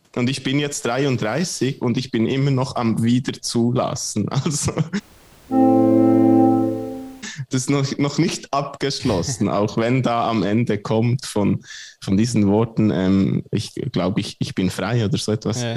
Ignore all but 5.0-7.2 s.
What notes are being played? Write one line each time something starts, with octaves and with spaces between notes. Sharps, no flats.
A2 C4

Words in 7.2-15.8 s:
das ist noch, noch nicht abgeschlossen, auch wenn da am Ende kommt von, von diesen Worten, ähm, ich glaube, ich, ich bin frei oder so etwas, ja.